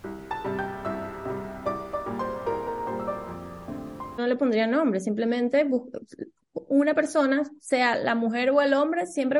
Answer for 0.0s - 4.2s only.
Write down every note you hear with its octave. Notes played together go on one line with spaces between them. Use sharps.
C2
A5 A6
C3 G3
G5 G6
C2 E5 E6
C3 G3
C2 D5 D6
D5 D6
A#2 G3
C5 C6
C2 A#4 A#5
A#4 A#5
A#5
A#2 G3 C5 C6
E6
D5 D6
F2
D3 A3 C4
C6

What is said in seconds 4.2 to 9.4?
no le pondría nombre, simplemente una persona, sea la mujer o el hombre, siempre